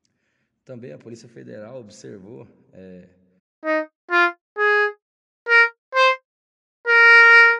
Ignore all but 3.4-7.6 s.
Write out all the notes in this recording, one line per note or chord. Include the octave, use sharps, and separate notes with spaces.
D#4
F4
G#4
A#4
C5
A#4